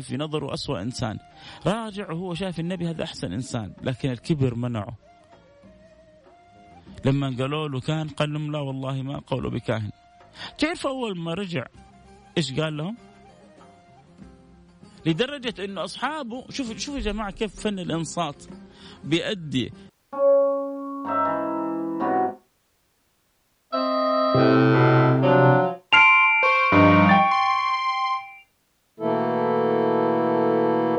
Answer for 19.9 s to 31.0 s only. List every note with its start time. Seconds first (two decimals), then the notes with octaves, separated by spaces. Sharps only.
20.13 C#4
21.05 G#2 D#4 E5
21.25 E3
22.00 G#2 C3 B3 F#4
23.73 C4 D#5 E5
24.34 A2 C3
24.73 B2 A4
25.23 F3 F#3 D4
25.93 A5 C6 F6 C7 D7 F7
26.43 C5 C#6
26.72 G2 F3 G3 D#4
27.09 G5 A6
27.31 C6
28.99 B2 E3 A3 A#3 E4 A4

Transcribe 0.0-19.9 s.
في نظره أسوأ إنسان. راجع وهو شايف النبي هذا أحسن إنسان لكن الكبر منعه. لما قالوا له كان قال لهم لا والله ما قولوا بكاهن. تعرف أول ما رجع إيش قال لهم؟ لدرجة إنه أصحابه شوف شوف يا جماعة كيف فن الإنصات. بيؤدي